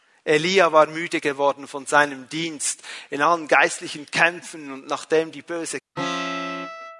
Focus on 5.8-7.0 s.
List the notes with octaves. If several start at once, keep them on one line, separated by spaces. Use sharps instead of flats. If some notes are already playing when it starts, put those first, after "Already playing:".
F3 C#4 E5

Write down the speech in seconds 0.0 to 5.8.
Elia war müde geworden von seinem Dienst in allen geistlichen Kämpfen und nachdem die böse